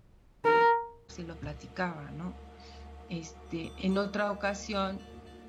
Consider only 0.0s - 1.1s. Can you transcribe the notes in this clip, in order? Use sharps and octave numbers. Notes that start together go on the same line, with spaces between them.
A#4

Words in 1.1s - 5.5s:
si lo platicaba, ¿no? Este, en otra ocasión